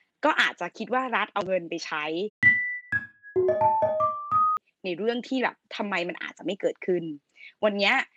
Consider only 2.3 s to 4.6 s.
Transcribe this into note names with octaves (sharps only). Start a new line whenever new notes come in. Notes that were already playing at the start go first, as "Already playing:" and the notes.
B6
G#6
F#4
D#5
A5
D#5
D6
D#6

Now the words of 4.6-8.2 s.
ในเรื่องที่แบบทำไมมันอาจจะไม่เกิดขึ้นวันนี้